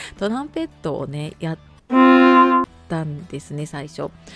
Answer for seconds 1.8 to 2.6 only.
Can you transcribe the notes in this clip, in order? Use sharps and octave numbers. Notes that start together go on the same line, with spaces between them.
C4 F4